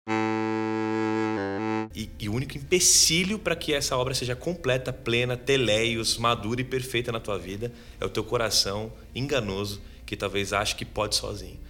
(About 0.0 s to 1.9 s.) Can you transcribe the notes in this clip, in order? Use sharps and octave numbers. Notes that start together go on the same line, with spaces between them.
A2
G2
A2